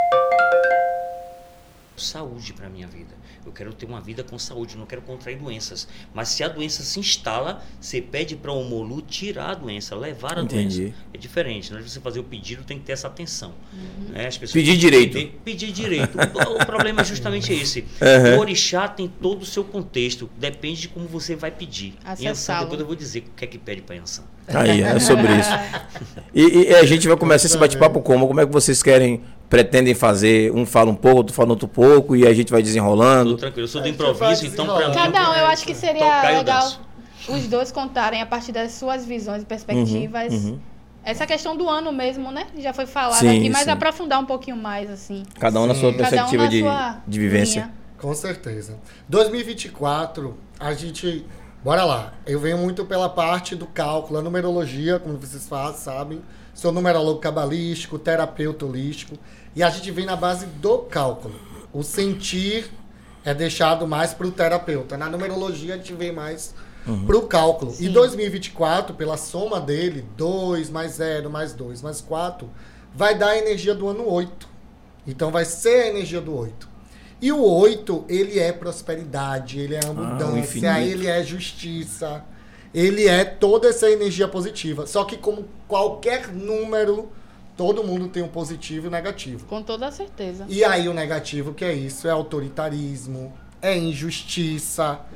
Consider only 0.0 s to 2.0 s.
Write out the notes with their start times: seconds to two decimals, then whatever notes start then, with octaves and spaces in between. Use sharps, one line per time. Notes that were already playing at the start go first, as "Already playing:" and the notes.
Already playing: F5
0.12 C5 D6
0.32 F5
0.39 F6
0.52 C5
0.64 G6
0.71 F5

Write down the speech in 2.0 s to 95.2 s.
saúde para minha vida. Eu quero ter uma vida com saúde, não quero contrair doenças. Mas se a doença se instala, você pede para o Omolu tirar a doença, levar a Entendi. doença. É diferente. Na hora de você fazer o pedido, tem que ter essa atenção. né? As pessoas Pedir direito. entender- Pedir direito. O, o problema é justamente esse. Uhum. O orixá tem todo o seu contexto. Depende de como você vai pedir. Acessá-lo. depois eu vou dizer o que é que pede para Ansan. Aí, é sobre isso. E, e a gente vai começar esse bate-papo como? Como é que vocês querem, pretendem fazer? Um fala um pouco, outro fala outro pouco, e a gente vai desenrolando. tranquilo. Eu sou do improviso, então para mim. Cada um, eu acho que seria Tocar eu legal os dois contarem a partir das suas visões e perspectivas. uhum. Essa questão do ano mesmo, né? Já foi falado Sim, aqui, mas sim. aprofundar um pouquinho mais, assim. Cada um na Sim. sua Cada um perspectiva na de, sua de vivência. linha. Com certeza. 2024, a gente. Bora lá. Eu venho muito pela parte do cálculo, a numerologia, como vocês fazem, sabem. Sou numerólogo cabalístico, terapeuta holístico. E a gente vem na base do cálculo. O sentir é deixado mais para o terapeuta. Na numerologia, a gente vem mais para o cálculo. E 2024, pela soma dele, 2 mais 0 mais 2 mais 4, vai dar a energia do ano 8. Então vai ser a energia do 8. E o 8, ele é prosperidade, ele é abundância, infinito. ele é justiça, ele é toda essa energia positiva. Só que como qualquer número, todo mundo tem um positivo e um negativo. Com toda certeza. E aí o negativo que é isso? É autoritarismo, é injustiça,